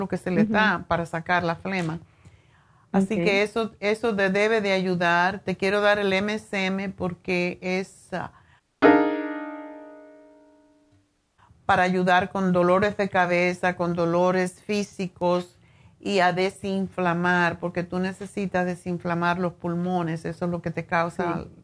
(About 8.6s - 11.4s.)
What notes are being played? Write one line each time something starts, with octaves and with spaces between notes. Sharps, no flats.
D4 D#4 G#4 A#4 F5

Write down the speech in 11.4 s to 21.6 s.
para ayudar con dolores de cabeza, con dolores físicos y a desinflamar, porque tú necesitas desinflamar los pulmones. Eso es lo que te causa Sí.